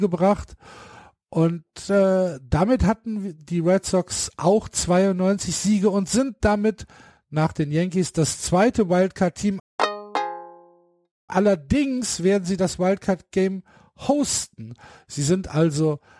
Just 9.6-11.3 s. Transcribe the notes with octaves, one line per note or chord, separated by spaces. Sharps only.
G#3 A4 D#5
F3 G#4